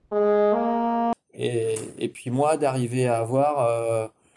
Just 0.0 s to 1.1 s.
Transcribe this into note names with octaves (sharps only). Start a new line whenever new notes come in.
G#3
A#3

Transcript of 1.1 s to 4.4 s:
Et, et puis moi, d'arriver à avoir euh,